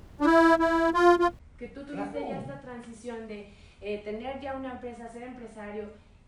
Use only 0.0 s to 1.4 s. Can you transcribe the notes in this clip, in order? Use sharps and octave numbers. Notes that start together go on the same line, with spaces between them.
D4
E4
E4
F4
F4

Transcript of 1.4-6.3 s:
que tú tuviste Claro. ya esta transición de eh, tener ya una empresa, ser empresario,